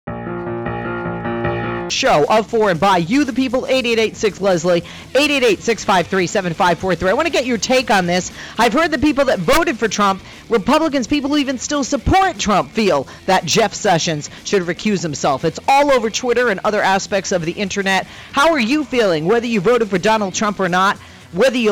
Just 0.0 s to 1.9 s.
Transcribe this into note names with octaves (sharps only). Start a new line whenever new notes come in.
A#1
F3
A#2
A#1
F3
A#1
A#2
A#1
F3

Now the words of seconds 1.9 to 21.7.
show of for and by you, the people, 8886 Leslie, 888 653 7543. I want to get your take on this. I've heard the people that voted for Trump, Republicans, people who even still support Trump feel that Jeff Sessions should recuse himself. It's all over Twitter and other aspects of the internet. How are you feeling, whether you voted for Donald Trump or not, whether you